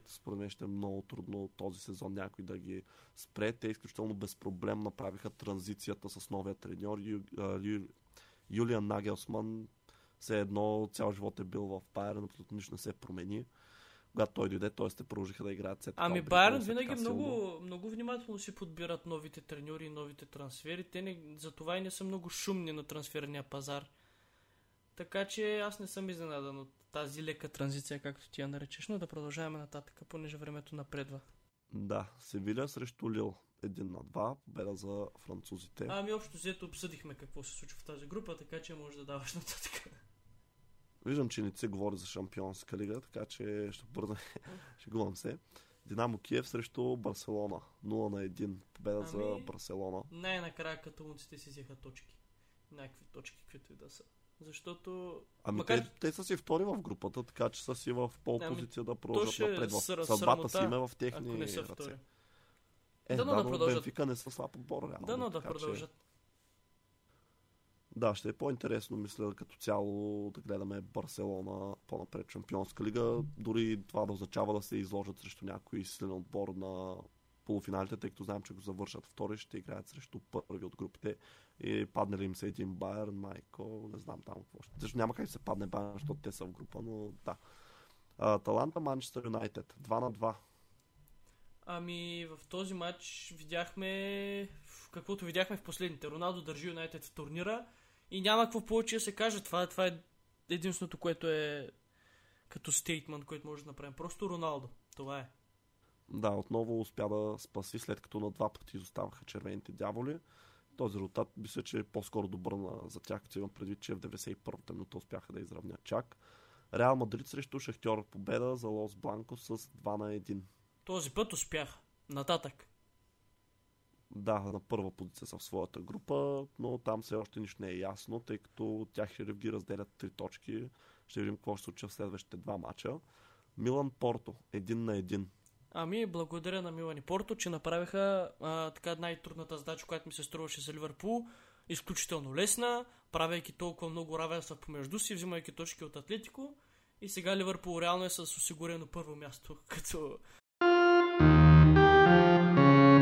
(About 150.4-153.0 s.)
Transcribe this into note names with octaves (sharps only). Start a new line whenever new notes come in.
F4
D#2
G4
F3
C#3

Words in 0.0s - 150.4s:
Според мен ще е много трудно този сезон някой да ги спре. Те изключително безпроблем направиха транзицията с новия треньор Юлиан Нагелсман все едно цял живот е бил в Байерн, абсолютно нищо не се промени. Когато той дойде, т.е. те продължиха да играят след Ами Байерн винаги много, много внимателно си подбират новите треньори и новите трансфери. Те не, за това и не са много шумни на трансферния пазар. Така че аз не съм изненадан от тази лека транзиция, както ти я наречеш, но да продължаваме нататък, понеже времето напредва. Да, Севиля срещу Лил. Един на два, победа за французите. Ами общо взето обсъдихме какво се случва в тази група, така че може да даваш нататък. Виждам, че не се говори за шампионска лига, така че ще бърза. Шегувам се. Динамо Киев срещу Барселона. 0 на 1. Победа ами, за Барселона. Най-накрая каталунците си взеха точки. Някакви точки, каквито и да са. Защото... Ами макар... те, те са си втори в групата, така че са си в пол позиция ами, да продължат напред. В съдбата си има в техни ако не са втори. ръце. Е, да, да, да продължат. Бенфика не са слаб отбор. Да, но да продължат. Че... Да, ще е по-интересно, мисля, като цяло да гледаме Барселона по-напред Шампионска лига. Дори това да означава да се изложат срещу някой силен отбор на полуфиналите, тъй като знаем, че го завършат втори, ще играят срещу първи от групите. И падне ли им се един Байерн, Майко, не знам там какво ще. Защо няма как да се падне Байерн, защото те са в група, но да. Аталанта Манчестър Юнайтед. 2 на 2. Ами в този матч видяхме каквото видяхме в последните. Роналдо държи Юнайтед в турнира и няма какво повече да се каже. Това, това е единственото, което е като стейтмент, който може да направим. Просто Роналдо. Това е. Да, отново успя да спаси, след като на два пъти изоставаха червените дяволи. Този резултат мисля, че е по-скоро добър за тях, като имам предвид, че в 91-та минута успяха да изравнят чак. Реал Мадрид срещу Шахтьор победа за Лос Бланко с 2 на 1. Този път успяха. Нататък. Да, на първа позиция са в своята група, но там все още нищо не е ясно, тъй като тях ще ги разделят три точки. Ще видим какво ще се случи в следващите два мача. Милан Порто, един на един. Ами, благодаря на Милан и Порто, че направиха а, така най-трудната задача, която ми се струваше за Ливърпул. Изключително лесна, правейки толкова много равенства помежду си, взимайки точки от Атлетико. И сега Ливърпул реално е с осигурено първо място, като